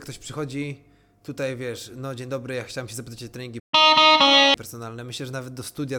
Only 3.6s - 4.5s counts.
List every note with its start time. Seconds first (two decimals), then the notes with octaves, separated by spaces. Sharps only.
3.74 D#4
3.97 D#4
4.21 C#4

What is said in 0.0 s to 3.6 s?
ktoś przychodzi tutaj, wiesz, no dzień dobry, ja chciałem się zapytać o treningi